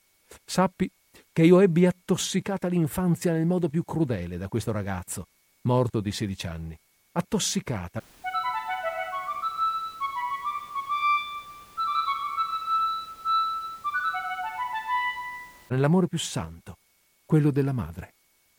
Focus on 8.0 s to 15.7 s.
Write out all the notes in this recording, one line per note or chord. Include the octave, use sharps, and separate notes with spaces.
F#5
E6
B5
A5
F#5
E5
F#5
C#6
D6
E6
E6
C#6
B5
C#6
D6
C#6
D6
E6
D6
E6
C#6
D6
E6
E6
E6
E6
D6
F#6
E6
F#5
F#5
A5
B5
A5
B5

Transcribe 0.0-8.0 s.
Sappi che io ebbi attossicata l'infanzia nel modo più crudele da questo ragazzo, morto di sedici anni, attossicata